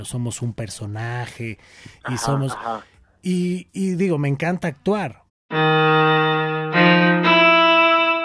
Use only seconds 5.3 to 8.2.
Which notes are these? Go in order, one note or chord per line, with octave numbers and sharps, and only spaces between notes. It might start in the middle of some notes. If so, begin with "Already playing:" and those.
D#3
F3 D#4
E4